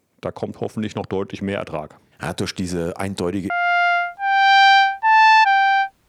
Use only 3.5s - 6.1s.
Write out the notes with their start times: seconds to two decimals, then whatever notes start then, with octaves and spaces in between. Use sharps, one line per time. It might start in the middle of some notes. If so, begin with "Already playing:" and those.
Already playing: F5
4.20 G5
5.04 A5
5.45 G5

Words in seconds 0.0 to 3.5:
Da kommt hoffentlich noch deutlich mehr Ertrag. Ja, durch diese eindeutige